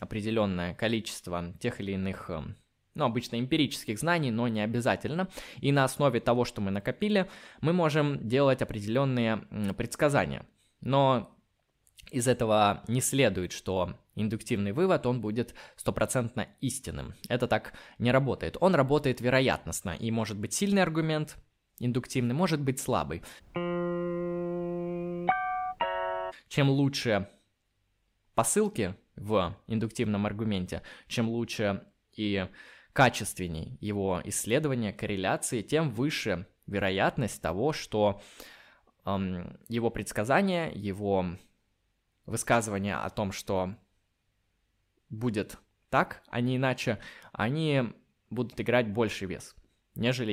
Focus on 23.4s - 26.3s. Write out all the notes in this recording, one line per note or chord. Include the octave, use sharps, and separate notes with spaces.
F3
F#5 D6 G6
F#4 C#5 E5 A#5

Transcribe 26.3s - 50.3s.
Чем лучше посылки в индуктивном аргументе, чем лучше и качественней его исследования, корреляции, тем выше вероятность того, что эм, его предсказания, его высказывания о том, что будет так, а не иначе, они будут играть больший вес, нежели